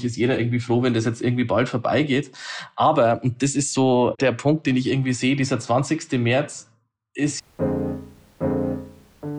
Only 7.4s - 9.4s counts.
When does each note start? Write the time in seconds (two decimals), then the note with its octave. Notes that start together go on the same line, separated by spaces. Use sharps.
7.59 F2 D3 G#3 C4
8.41 F2 D3 G#3 C4
9.23 D3